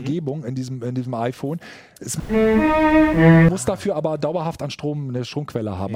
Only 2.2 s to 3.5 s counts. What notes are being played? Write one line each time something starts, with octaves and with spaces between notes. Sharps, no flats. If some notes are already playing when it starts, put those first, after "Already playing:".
A3
D#4
E3